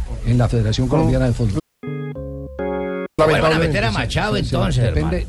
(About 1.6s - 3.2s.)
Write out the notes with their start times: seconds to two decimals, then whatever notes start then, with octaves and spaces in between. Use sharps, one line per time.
1.83 D3 B3 G#4
2.15 C#2 C#3 C5
2.59 F#3 C#4 G#4